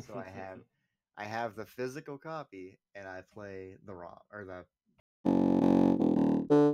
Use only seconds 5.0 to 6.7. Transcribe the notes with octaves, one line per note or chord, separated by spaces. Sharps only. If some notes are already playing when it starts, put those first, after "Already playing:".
F#1
F#1
E1
D#1
D3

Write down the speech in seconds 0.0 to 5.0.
So I have, I have the physical copy, and I play the ROM or the,